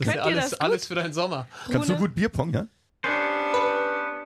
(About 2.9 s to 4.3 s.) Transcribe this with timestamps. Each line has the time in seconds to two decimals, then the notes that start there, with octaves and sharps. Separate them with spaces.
3.04 B3 C#4 D4 G4 C5
3.54 B4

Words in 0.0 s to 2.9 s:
Das Könnt ist ja alles, alles für deinen Sommer. Kannst du gut Bierpong, ja?